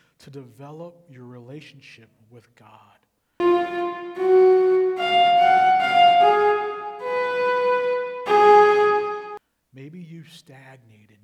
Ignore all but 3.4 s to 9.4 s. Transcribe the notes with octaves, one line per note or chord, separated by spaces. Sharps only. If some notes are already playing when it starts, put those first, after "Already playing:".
Already playing: F4
F#4
F5
F#5
F5
G#4
B4
G#4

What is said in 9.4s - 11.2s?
Maybe you've stagnated.